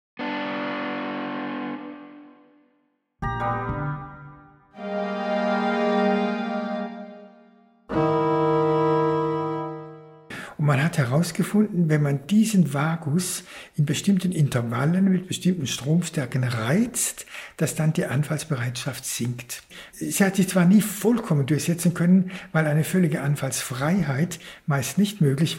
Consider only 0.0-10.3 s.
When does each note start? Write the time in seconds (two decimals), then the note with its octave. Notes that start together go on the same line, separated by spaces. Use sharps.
0.19 B3 D4
3.22 A#1 A#2 G4 A#5
3.40 G3 B3
3.69 D3
4.77 G3 G#3 A#3 D#5 F5 G5
7.89 D#3 E4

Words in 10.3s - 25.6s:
Und man hat herausgefunden, wenn man diesen Vagus in bestimmten Intervallen mit bestimmten Stromstärken reizt, dass dann die Anfallsbereitschaft sinkt. Sie hat sich zwar nie vollkommen durchsetzen können, weil eine völlige Anfallsfreiheit meist nicht möglich